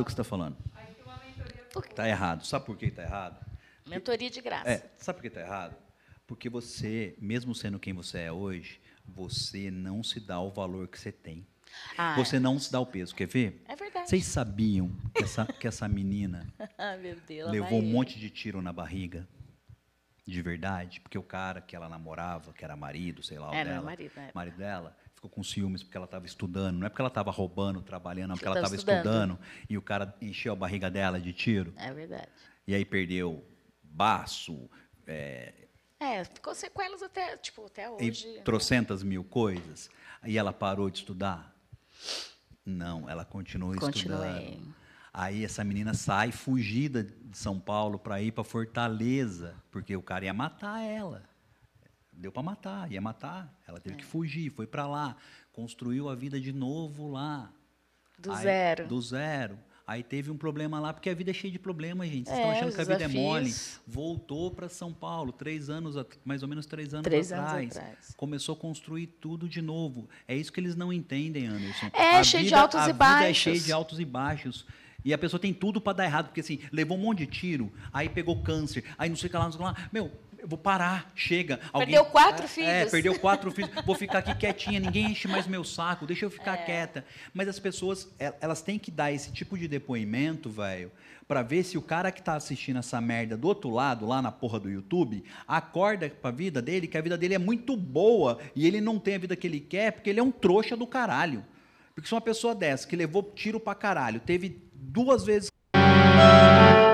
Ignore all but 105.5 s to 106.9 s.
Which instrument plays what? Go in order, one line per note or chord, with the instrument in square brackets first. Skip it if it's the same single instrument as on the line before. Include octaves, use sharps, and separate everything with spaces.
[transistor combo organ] F#2 C#3 G3
[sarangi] E5
A3